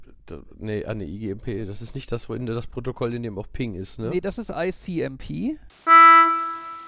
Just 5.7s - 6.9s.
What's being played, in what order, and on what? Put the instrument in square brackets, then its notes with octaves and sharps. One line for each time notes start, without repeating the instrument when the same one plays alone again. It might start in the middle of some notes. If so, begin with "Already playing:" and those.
[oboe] E4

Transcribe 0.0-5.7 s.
nee, an IGMP, das ist nicht das, wo in das Protokoll, in dem auch Ping ist, ne? Nee, das ist ICMP.